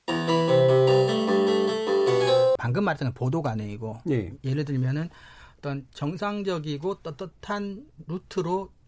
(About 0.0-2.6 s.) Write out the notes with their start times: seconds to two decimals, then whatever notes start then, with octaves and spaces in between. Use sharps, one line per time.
0.08 E2 A#5
0.28 E3 B5
0.48 C3
0.69 C3
0.87 G2 A#5
1.08 A3
1.28 G2
1.47 A3
1.68 A3
1.87 G2
2.07 B2 F#5
2.21 G#5
2.27 C4 G5